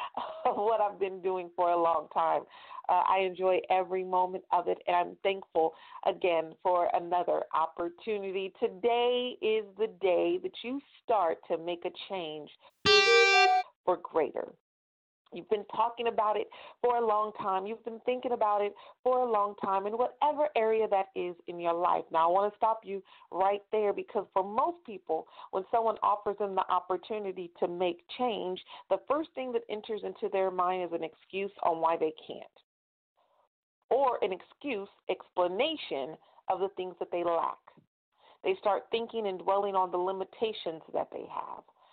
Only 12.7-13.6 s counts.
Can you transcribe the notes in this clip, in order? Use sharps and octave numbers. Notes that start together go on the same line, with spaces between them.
G4 G#4
A#4
F#5